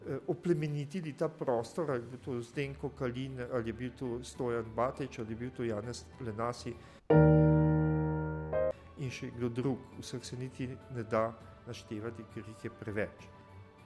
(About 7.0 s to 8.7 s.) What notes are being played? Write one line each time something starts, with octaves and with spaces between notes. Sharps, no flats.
D#2 D#3 A#4 D5
C5 D#5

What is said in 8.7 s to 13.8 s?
in še kdo drug. Vseh se niti ne da naštevati, ker jih je preveč.